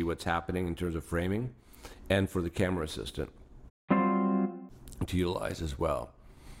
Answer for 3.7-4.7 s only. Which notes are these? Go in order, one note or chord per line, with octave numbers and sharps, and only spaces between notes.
F#3 G3 C4 F4 C5